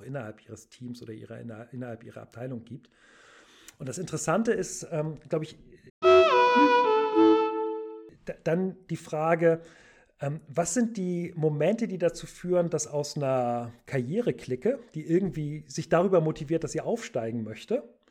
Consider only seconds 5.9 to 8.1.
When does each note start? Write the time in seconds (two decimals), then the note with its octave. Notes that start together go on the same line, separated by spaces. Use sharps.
6.04 F#4 E5
6.32 B4
6.55 B3
6.59 D4
6.88 A4
7.15 E4 A4